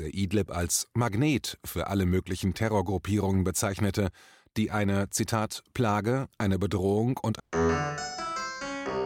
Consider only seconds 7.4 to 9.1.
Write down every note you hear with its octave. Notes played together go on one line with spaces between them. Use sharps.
E2
D3
F#5
E4
C5
C#4
C2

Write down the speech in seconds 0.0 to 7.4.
er Idlib als Magnet für alle möglichen Terrorgruppierungen bezeichnete, die eine Zitat Plage, eine Bedrohung und